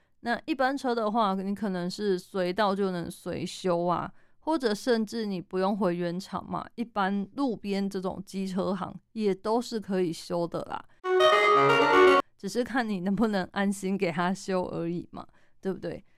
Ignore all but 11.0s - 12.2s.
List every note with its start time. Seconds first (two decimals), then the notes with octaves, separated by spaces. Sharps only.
11.04 F#4
11.20 D#5
11.32 G#4
11.56 C#3
11.69 A#4
11.81 D4
11.92 F#4
12.07 C#4